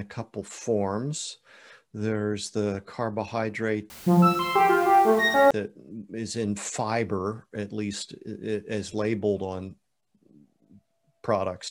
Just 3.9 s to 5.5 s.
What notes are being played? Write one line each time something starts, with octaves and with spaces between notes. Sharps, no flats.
F3
E6
C6
G4
F4
G4
A3
A#6
C#4